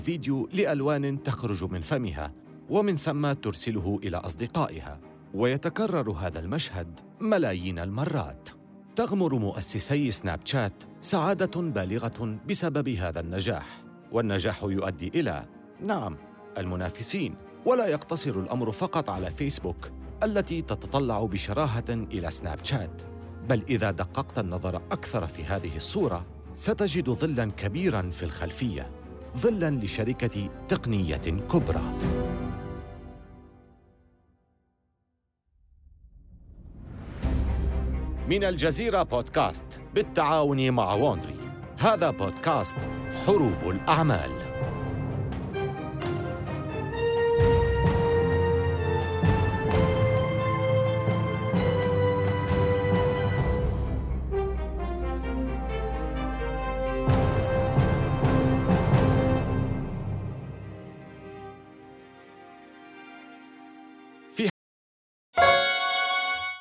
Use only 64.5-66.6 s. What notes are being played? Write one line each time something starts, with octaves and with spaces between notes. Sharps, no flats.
C#5 F5 F#5 C#6